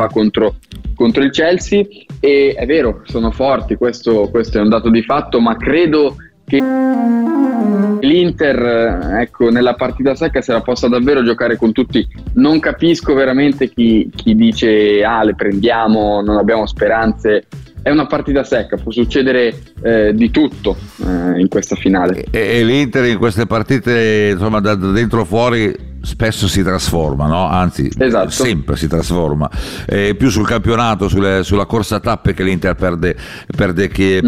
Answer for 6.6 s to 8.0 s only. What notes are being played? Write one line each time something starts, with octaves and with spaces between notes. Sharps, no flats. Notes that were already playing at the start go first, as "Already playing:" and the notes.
Already playing: C4
A#3
E4
C#4
C4
A#3
G#3
G3
G#3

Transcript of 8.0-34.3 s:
l'Inter eh, ecco, nella partita secca se la possa davvero giocare con tutti. Non capisco veramente chi, chi dice ah le prendiamo, non abbiamo speranze. È una partita secca, può succedere eh, di tutto eh, in questa finale. E, e l'Inter in queste partite, insomma, da, da dentro fuori spesso si trasforma, no? anzi Esatto. sempre si trasforma, Eh, più sul campionato, sulle- sulla corsa a tappe che l'Inter perde, perde, chi- Mm.